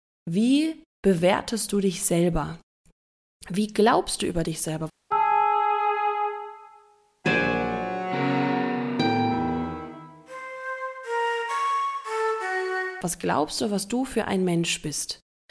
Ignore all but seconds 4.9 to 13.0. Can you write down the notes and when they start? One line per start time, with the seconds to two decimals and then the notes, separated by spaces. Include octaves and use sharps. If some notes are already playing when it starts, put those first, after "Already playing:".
5.12 G#4 A5 E6
7.26 A#1 F#3 C5 D5 G#5
8.13 C#3 B3 F#4 A#4
8.99 A2 G5
9.31 E2 D#3 E4
10.28 C5
11.05 A#4
11.49 C#6
12.06 A4
12.40 F#4